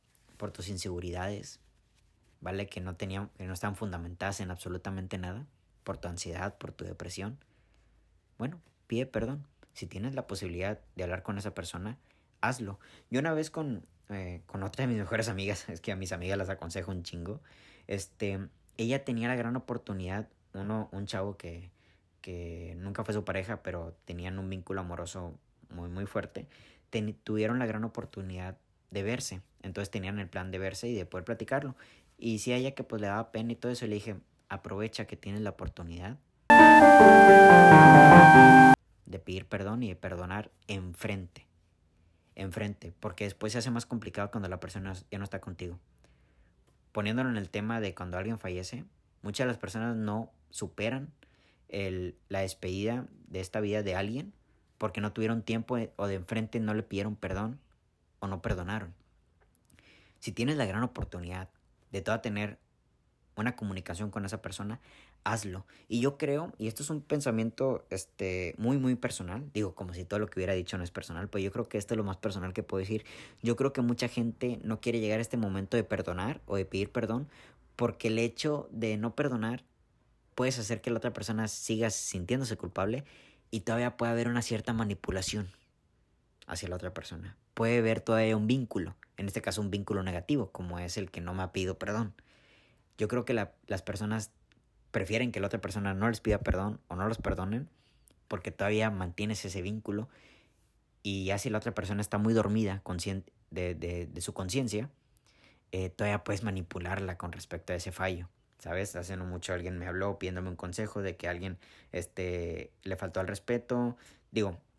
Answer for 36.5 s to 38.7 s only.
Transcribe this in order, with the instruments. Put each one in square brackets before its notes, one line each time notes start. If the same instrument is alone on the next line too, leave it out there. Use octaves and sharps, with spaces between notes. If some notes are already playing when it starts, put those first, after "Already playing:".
Already playing: [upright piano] A#3 D4 [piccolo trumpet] A5
[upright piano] D#4
[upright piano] D4 [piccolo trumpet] G5
[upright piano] A3
G3
G3
F3
D#3
C3
D3
F3
D#3
C3
C3